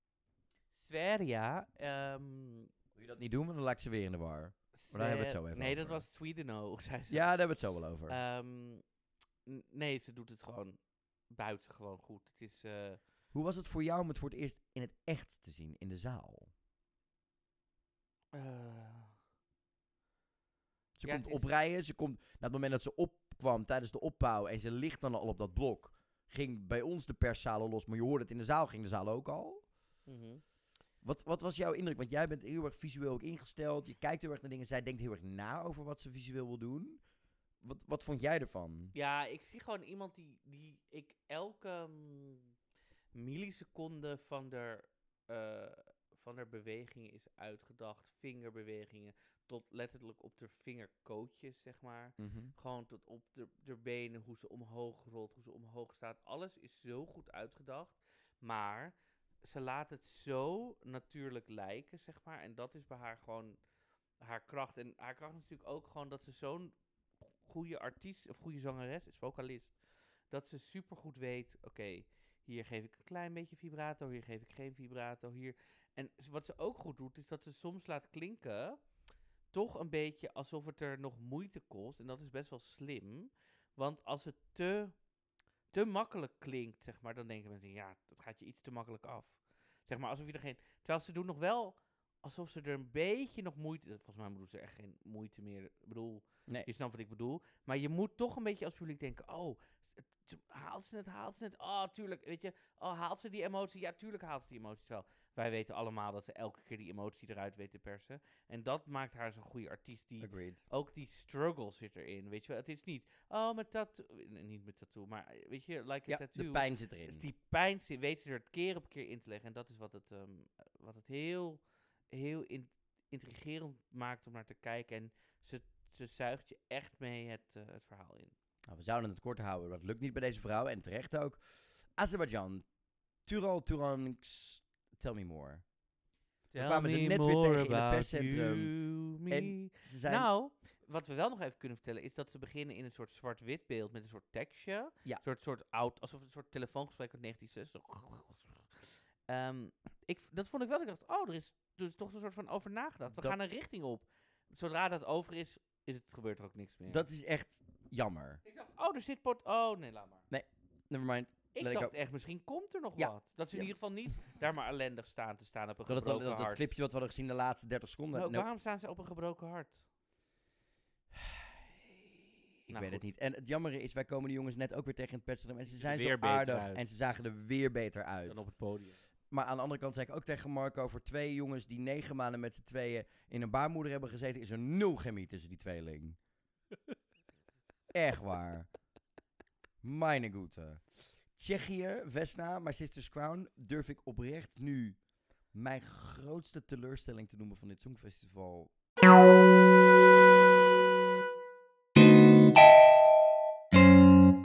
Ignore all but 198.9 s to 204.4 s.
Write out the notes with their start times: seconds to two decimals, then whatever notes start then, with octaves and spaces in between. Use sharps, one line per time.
199.03 F#3 B4
201.96 D3 A3 B3 D#4 F#4 C5
202.56 D#5 E5 G5 A5
203.73 F#2 C#4 C5